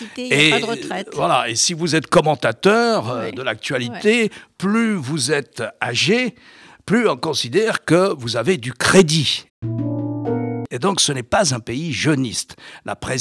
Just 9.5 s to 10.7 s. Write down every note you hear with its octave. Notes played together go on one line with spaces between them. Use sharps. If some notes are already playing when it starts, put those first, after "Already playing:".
A#2 E4
C#4 D4
D4
A#2 B3 A4 A#4 F5 F#5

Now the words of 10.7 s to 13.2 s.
Et donc ce n'est pas un pays jeuniste. La,